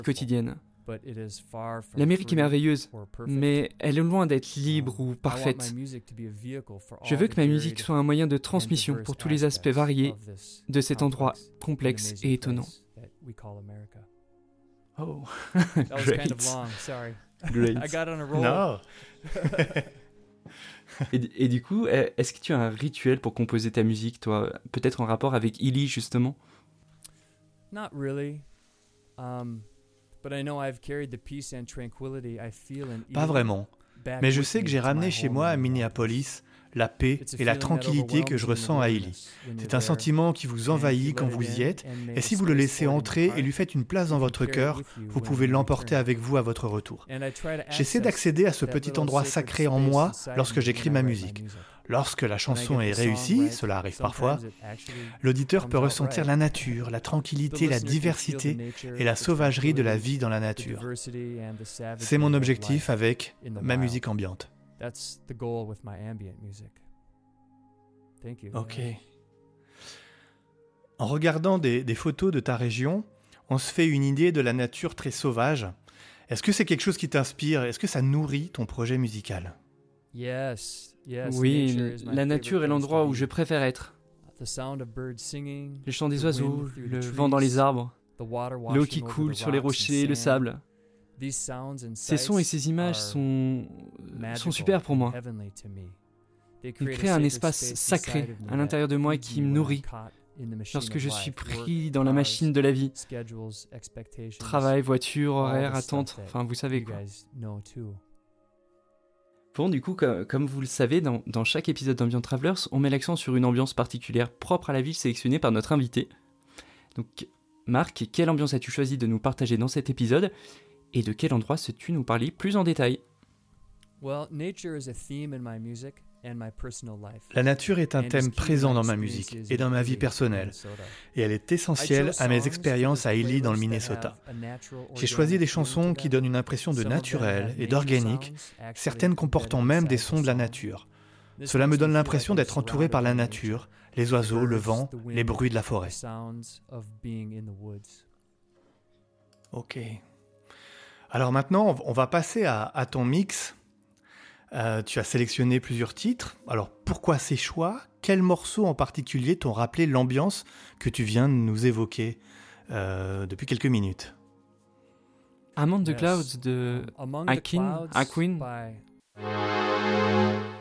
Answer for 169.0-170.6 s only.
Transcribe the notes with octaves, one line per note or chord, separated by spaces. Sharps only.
G#2 G#3 F#4 G#4 A4 C5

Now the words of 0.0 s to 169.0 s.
quotidienne. L'Amérique est merveilleuse, mais elle est loin d'être libre ou parfaite. Je veux que ma musique soit un moyen de transmission pour tous les aspects variés de cet endroit complexe et étonnant. Oh. Great. I got on a roll. Non. et, et, du coup, est-ce que tu as un rituel pour composer ta musique, toi? Peut-être en rapport avec Illy, justement? Not really. Um, but I know I've carried the peace and tranquility I feel in Pas vraiment. Mais je sais que j'ai ramené chez moi à Minneapolis la paix et la tranquillité que je ressens à Illy. C'est un sentiment qui vous envahit quand vous y êtes, et si vous le laissez entrer et lui faites une place dans votre cœur, vous pouvez l'emporter avec vous à votre retour. J'essaie d'accéder à ce petit endroit sacré en moi lorsque j'écris ma musique. Lorsque la chanson est réussie, cela arrive parfois, l'auditeur peut ressentir la nature, la tranquillité, la diversité et la sauvagerie de la vie dans la nature. C'est mon objectif avec ma musique ambiante. That's the goal with my ambient music. Thank you. Ok. En regardant des, des, photos de ta région, on se fait une idée de la nature très sauvage. Est-ce que c'est quelque chose qui t'inspire? Est-ce que ça nourrit ton projet musical? Yes, yes. Oui, la nature est l'endroit où je préfère être. Les chants des oiseaux, le vent dans les arbres, l'eau qui coule sur les rochers, le sable. Ces sons et ces images sont, sont super pour moi. Ils créent un espace sacré à l'intérieur de moi qui me nourrit lorsque je suis pris dans la machine de la vie. Travail, voiture, horaire, attente, enfin vous savez quoi. Bon, du coup, comme, vous le savez, dans, dans chaque épisode d'Ambient Travelers, on met l'accent sur une ambiance particulière propre à la ville sélectionnée par notre invité. Donc, Marc, quelle ambiance as-tu choisi de nous partager dans cet épisode? Et de quel endroit sais-tu nous parler plus en détail la nature est un thème présent dans ma musique et dans ma vie personnelle, et elle est essentielle à mes expériences à Ely dans le Minnesota. J'ai choisi des chansons qui donnent une impression de naturel et d'organique, certaines comportant même des sons de la nature. Cela me donne l'impression d'être entouré par la nature, les oiseaux, le vent, les bruits de la forêt. Ok. Alors maintenant, on va passer à, ton mix. Euh, tu as sélectionné plusieurs titres. Alors pourquoi ces choix? Quels morceaux en particulier t'ont rappelé l'ambiance que tu viens de nous évoquer euh, depuis quelques minutes? Among the Clouds de Akin, Aquin.